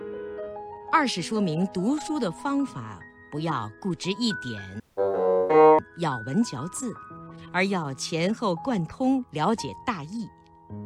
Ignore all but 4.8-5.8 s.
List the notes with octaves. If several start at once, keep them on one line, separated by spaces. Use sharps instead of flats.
G2
F#2
D#3